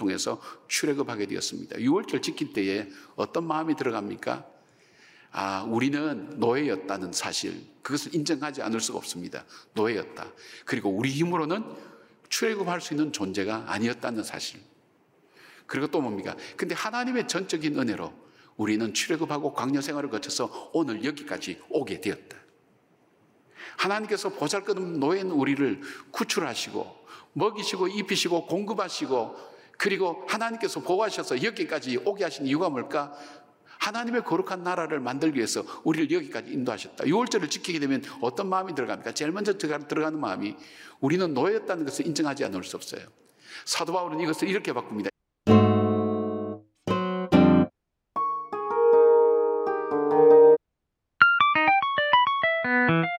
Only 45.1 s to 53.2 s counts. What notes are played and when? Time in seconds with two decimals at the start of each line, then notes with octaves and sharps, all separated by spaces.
45.47 G#2 A3 F#4 C5
46.87 F#3 C5
47.32 F2 D3 F3 G3 C4 D4
48.16 C#6
48.52 G#4
48.70 A#4
48.93 D#4
49.67 G4
49.91 D3
50.11 D#3
50.30 D#4
51.22 F6
51.41 D6
51.55 D#4
51.68 G5
51.82 C#6
51.98 D5
52.13 B5
52.27 C#6
52.43 E5
52.64 B3
52.89 E3
53.03 F5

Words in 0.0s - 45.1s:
통해서 출애굽하게 되었습니다. 유월절 지킬 때에 어떤 마음이 들어갑니까? 아, 우리는 노예였다는 사실, 그것을 인정하지 않을 수가 없습니다. 노예였다. 그리고 우리 힘으로는 출애굽할 수 있는 존재가 아니었다는 사실. 그리고 또 뭡니까? 근데 하나님의 전적인 은혜로 우리는 출애굽하고 광야 생활을 거쳐서 오늘 여기까지 오게 되었다. 하나님께서 보잘것없는 노예인 우리를 구출하시고 먹이시고 입히시고 공급하시고 그리고 하나님께서 보호하셔서 여기까지 오게 하신 이유가 뭘까? 하나님의 거룩한 나라를 만들기 위해서 우리를 여기까지 인도하셨다. 6월절을 지키게 되면 어떤 마음이 들어갑니까? 제일 먼저 들어가는 마음이 우리는 노예였다는 것을 인정하지 않을 수 없어요. 사도 바울은 이것을 이렇게 바꿉니다.